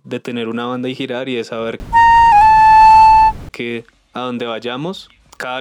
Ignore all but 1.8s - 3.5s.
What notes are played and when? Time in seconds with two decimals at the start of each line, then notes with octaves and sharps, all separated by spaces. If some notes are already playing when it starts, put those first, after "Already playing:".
1.93 A#5
2.32 G#5
2.41 A5